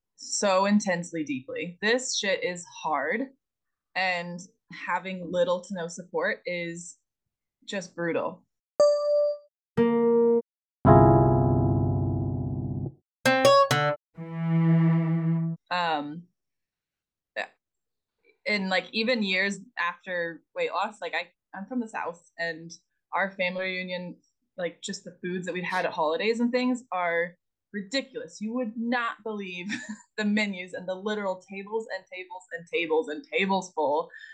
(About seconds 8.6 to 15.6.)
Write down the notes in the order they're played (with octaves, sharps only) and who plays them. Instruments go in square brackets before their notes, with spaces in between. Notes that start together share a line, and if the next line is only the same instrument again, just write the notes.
[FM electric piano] D5
[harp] A#3
[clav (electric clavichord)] G1 C2 E4 F4 G#4 A#5
[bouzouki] C4
C#5
D3
[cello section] E3